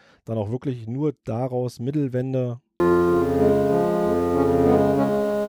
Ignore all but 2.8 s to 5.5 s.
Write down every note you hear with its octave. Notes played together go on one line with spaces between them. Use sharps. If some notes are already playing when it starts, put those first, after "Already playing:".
Already playing: F2 F3 F4
C#3
G#3
F3
F2
C#3 C#4
G#3 B3
G#3 C#4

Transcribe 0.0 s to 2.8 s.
dann auch wirklich nur daraus Mittelwände